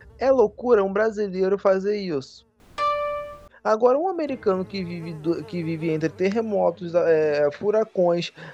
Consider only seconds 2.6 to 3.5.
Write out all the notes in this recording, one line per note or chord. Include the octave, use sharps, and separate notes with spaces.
D5